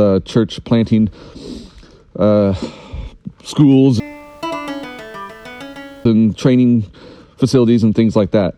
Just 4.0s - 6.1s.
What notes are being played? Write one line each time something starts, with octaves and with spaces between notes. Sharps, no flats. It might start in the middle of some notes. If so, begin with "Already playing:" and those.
Already playing: D4
E4
D4
C#4
B3
A3
G3
A3
B3
C#4
C#4